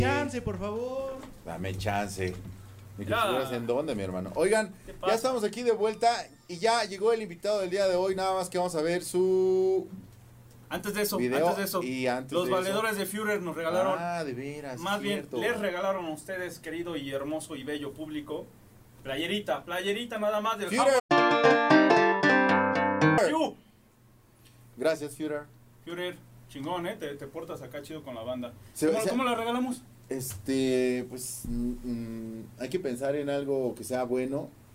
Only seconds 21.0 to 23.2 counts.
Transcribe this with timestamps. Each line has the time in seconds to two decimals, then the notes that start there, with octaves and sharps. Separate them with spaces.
21.11 D4 F4
21.18 A#3
21.31 D4
21.44 A#3 C4
21.50 D4
21.70 G3 C4 D#4
21.90 F4 A4
21.96 G3
22.23 G3 D4
22.29 C4
22.49 G2
22.75 G2
23.01 D#3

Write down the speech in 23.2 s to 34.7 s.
Are You. Gracias, Führer. Führer, chingón, ¿eh? Te, te portas acá chido con la banda. Se- ¿Cómo, se- cómo la regalamos? Este, pues mm, mm, hay que pensar en algo que sea bueno,